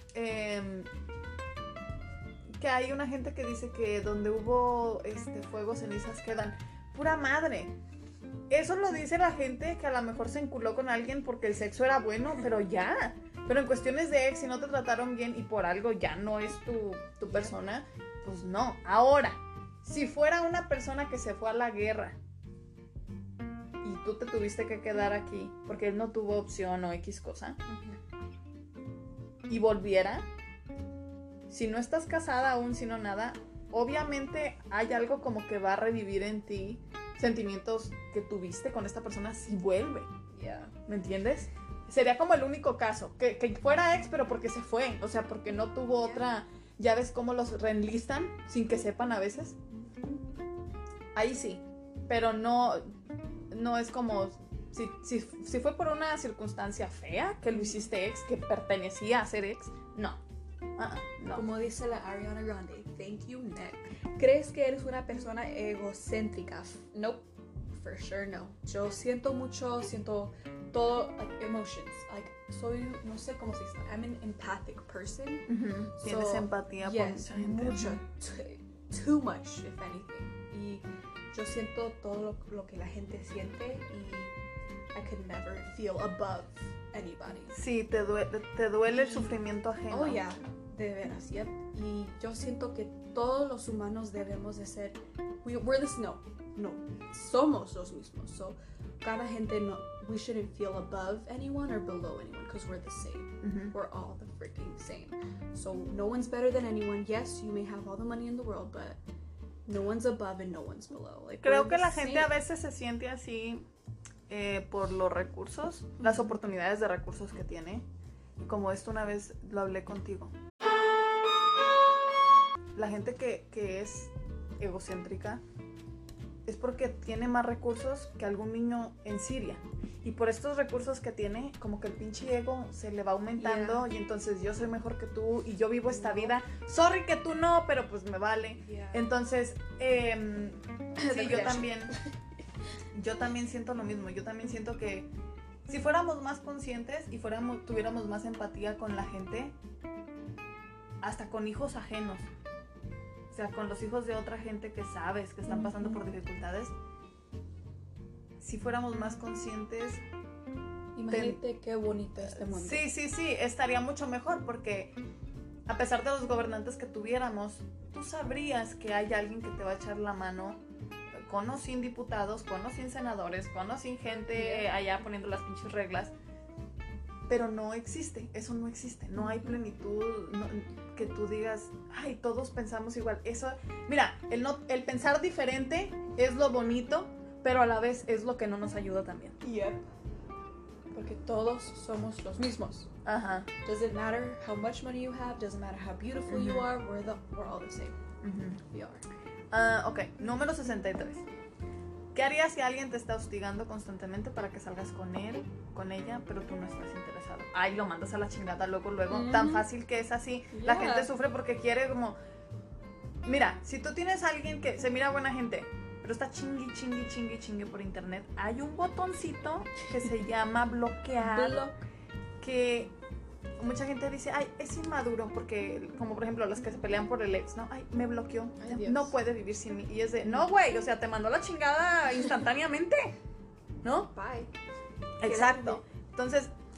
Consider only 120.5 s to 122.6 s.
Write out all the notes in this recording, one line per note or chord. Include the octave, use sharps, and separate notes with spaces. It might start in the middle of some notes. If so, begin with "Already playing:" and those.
A4
D#6
C#5
C#6